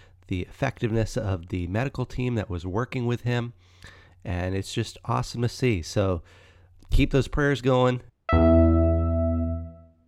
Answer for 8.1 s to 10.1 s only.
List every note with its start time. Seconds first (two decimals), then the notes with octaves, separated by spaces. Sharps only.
8.29 E2 E5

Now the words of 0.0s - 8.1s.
the effectiveness of the medical team that was working with him. And it's just awesome to see. So keep those prayers going.